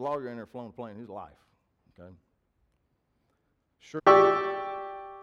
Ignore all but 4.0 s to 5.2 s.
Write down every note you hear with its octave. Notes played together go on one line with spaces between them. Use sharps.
G4 D5 C#6 E6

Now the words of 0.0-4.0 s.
lawyer in there flown a plane his life. Okay? Sure